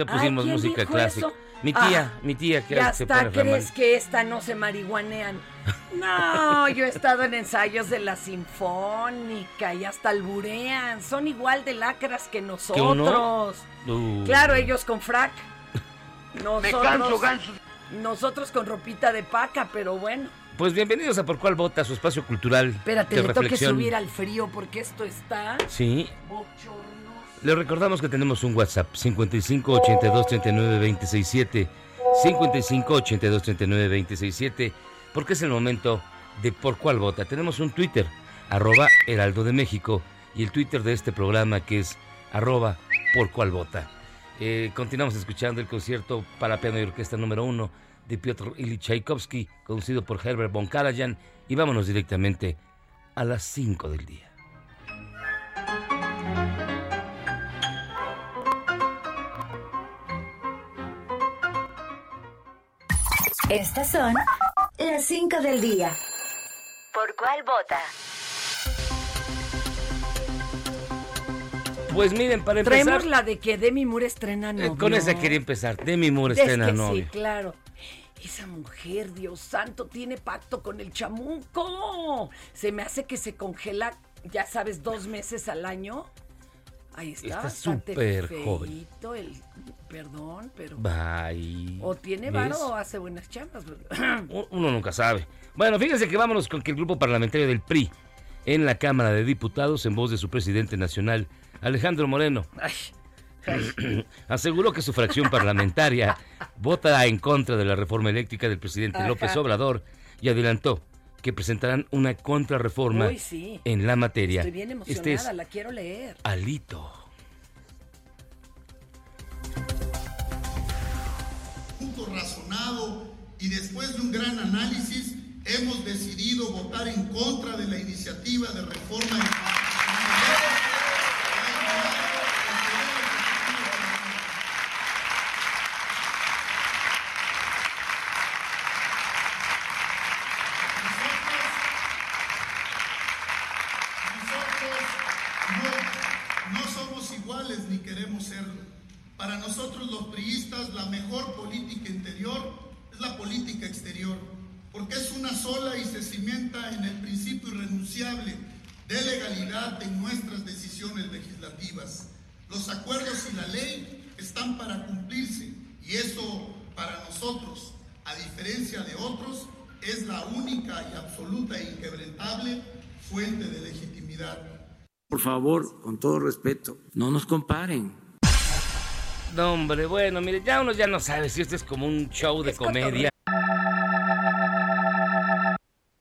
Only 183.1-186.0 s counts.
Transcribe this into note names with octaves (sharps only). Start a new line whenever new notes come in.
F#3 E5 G5 A5 E6 A6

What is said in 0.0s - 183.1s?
ya pusimos Ay, ¿quién música clásica. eso? Mi tía, Ah, mi tía que ya se hasta crees que esta no se marihuanean. No, yo he estado en ensayos de la sinfónica y hasta alburean. Son igual de lacras que nosotros. Uh. Claro, ellos con frac. Nosotros, Me canso, ganso. nosotros con ropita de paca, pero bueno. Pues bienvenidos a Por Cuál Vota, su espacio cultural Espérate, de le toque subir al frío porque esto está Sí. Les recordamos que tenemos un WhatsApp 55 82 39 26 7 55 82 39 26 7 porque es el momento de por cuál vota. Tenemos un Twitter, arroba Heraldo de México, y el Twitter de este programa que es arroba por cuál vota. Eh, continuamos escuchando el concierto para piano y orquesta número uno de Piotr Ilyich Tchaikovsky, conducido por Herbert von Karajan, y vámonos directamente a las 5 del día. Estas son las 5 del día. ¿Por cuál vota? Pues miren, para empezar... Traemos la de que Demi Moore estrena eh, novio. con esa quería empezar. Demi Moore Es estrena que novio. Sí, claro. Esa mujer, Dios santo, tiene pacto con el chamuco. Se me hace que se congela, ya sabes, dos meses al año. Ahí está. Está súper joven. El, perdón, pero. Bye. O tiene varo o hace buenas chambas. Uno nunca sabe. Bueno, fíjense que vámonos con que el grupo parlamentario del PRI en la Cámara de Diputados, en voz de su presidente nacional, Alejandro Moreno, Ay, aseguró que su fracción parlamentaria vota en contra de la reforma eléctrica del presidente Ajá. López Obrador y adelantó que presentarán una contrarreforma Uy, sí. en la materia. estoy bien emocionada, Este es la quiero leer. Alito. punto razonado y después de un gran análisis hemos decidido votar en contra de la iniciativa de reforma Nosotros no, no somos iguales ni queremos serlo. Para nosotros los priistas la mejor política interior es la política exterior, porque es una sola y se cimienta en el principio irrenunciable de legalidad en nuestras decisiones legislativas. Los acuerdos y la ley están para cumplirse y eso para nosotros, a diferencia de otros, es la única y absoluta e inquebrantable fuente de legitimidad. Por favor, con todo respeto, no nos comparen. No, hombre, bueno, mire, ya uno ya no sabe si esto es como un show de Es comedia.